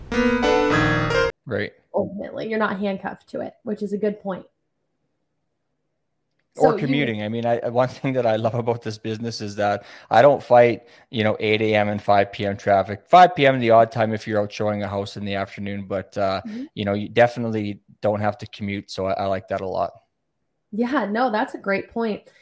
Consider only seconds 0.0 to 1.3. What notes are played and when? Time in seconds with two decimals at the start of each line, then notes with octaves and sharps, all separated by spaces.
0.12 A#3 B3
0.43 D4 A4 B4 F#5
0.70 A#1 D#3 D#6 G#6
1.10 A#4 C5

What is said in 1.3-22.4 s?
Right. Ultimately, you're not handcuffed to it, which is a good point. Or commuting. You, I mean, I, one thing that I love about this business is that I don't fight, you know, 8 a.m. and 5 p.m. traffic. 5 p.m. the odd time if you're out showing a house in the afternoon, but uh, mm-hmm. you know, you definitely don't have to commute. So I, I like that a lot. Yeah, no, that's a great point.